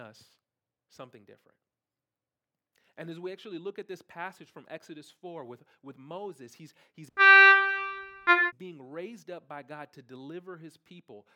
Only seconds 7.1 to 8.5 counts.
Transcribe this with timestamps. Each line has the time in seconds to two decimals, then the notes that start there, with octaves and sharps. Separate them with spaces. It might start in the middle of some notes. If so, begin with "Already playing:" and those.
7.19 G4
8.27 F4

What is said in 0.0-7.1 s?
us something different. And as we actually look at this passage from Exodus 4 with, with Moses, he's, he's